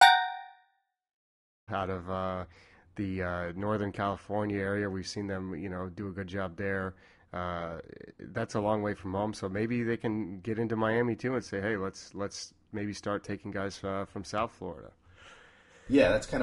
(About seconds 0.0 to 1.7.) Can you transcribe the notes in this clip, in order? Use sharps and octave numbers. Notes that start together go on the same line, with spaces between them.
F#5 G5 A#5 A6 A#6 D7